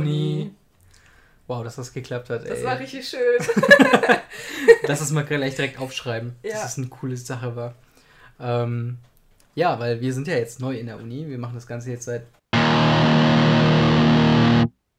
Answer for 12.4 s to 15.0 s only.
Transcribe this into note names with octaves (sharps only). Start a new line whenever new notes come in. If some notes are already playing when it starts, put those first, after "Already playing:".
D#2 A#2